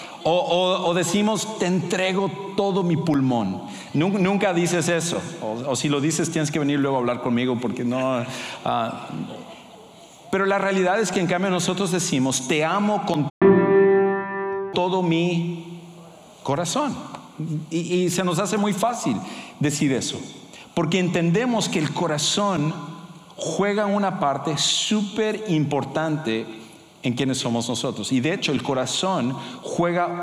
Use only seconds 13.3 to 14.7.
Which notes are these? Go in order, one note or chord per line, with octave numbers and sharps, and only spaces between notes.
G3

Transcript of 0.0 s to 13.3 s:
O, decimos, te entrego todo mi pulmón. Nunca, dices eso. O, si lo dices, tienes que venir luego a hablar conmigo porque no... Ah, pero la realidad es que en cambio nosotros decimos, te amo con